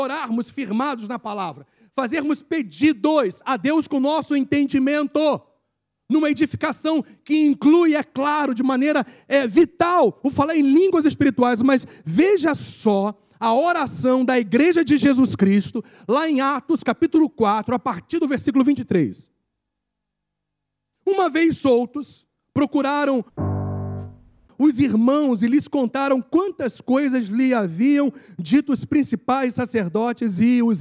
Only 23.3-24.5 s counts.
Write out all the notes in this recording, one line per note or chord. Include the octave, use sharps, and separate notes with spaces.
G1 G2 D3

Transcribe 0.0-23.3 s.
orarmos firmados na palavra, fazermos pedidos a Deus com o nosso entendimento, numa edificação que inclui, é claro, de maneira é, vital, o falar em línguas espirituais, mas veja só a oração da igreja de Jesus Cristo, lá em Atos capítulo 4, a partir do versículo 23. Uma vez soltos, procuraram